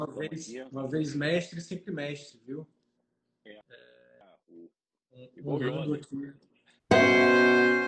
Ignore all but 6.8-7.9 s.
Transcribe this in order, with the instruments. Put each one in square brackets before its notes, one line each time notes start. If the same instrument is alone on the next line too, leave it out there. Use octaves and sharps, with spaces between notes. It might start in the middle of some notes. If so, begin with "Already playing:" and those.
[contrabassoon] B2 [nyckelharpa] C#4 C5 [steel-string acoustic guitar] F#5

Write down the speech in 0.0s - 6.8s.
Uma vez, uma vez mestre, sempre mestre, viu? É. é o... Um, um aqui.